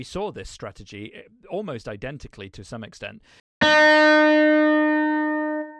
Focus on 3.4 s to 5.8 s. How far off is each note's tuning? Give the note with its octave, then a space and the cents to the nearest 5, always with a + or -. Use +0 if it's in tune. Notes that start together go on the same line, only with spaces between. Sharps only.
D#4 -35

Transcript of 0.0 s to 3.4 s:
We saw this strategy eh, almost identically to some extent